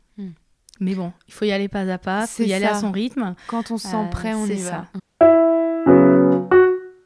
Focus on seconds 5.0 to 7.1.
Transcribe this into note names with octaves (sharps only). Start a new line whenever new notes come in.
E4
C#3 F#3 B3
F#4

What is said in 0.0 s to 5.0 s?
Ouais. Mais bon, il faut y aller pas à pas, il faut y aller à son rythme. Quand on se sent Euh, prêt, on y ça, va.